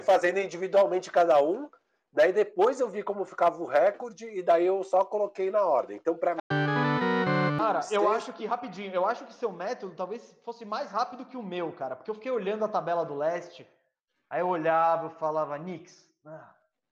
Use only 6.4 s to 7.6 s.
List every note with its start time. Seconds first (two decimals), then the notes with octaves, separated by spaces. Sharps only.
6.50 D3 G4
6.68 G#4
6.76 B3
6.84 A4
7.01 F#3 A#4
7.26 D3 C5